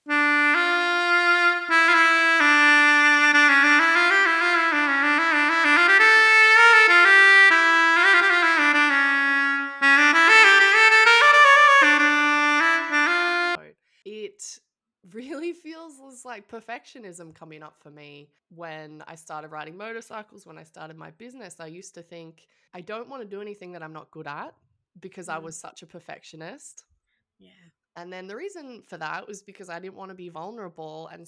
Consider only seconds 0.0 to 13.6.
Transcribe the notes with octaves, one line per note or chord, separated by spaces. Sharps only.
D4
F4
E4
F4
E4
D4
D4
C#4
D4
E4
F4
G4
E4
F4
E4
D4
C#4
D4
E4
D4
E4
D4
F4
G4
A4
A#4
A4
F4
G4
E4
F4
G4
F4
G4
F4
E4
D4
D4
C#4
C#4
D4
E4
A4
G4
G4
A4
A4
A#4
D5
D5
C#5
D5
C#5
D4
D4
E4
D4
F4